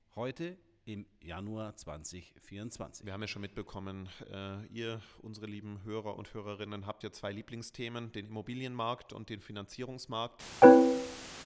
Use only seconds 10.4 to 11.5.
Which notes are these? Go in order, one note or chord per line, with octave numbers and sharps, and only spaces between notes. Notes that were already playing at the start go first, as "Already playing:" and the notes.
C4 E4 B4 C#5 G5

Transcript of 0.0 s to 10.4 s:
Heute im Januar 2024. Wir haben ja schon mitbekommen, äh, ihr, unsere lieben Hörer und Hörerinnen, habt ja zwei Lieblingsthemen, den Immobilienmarkt und den Finanzierungsmarkt.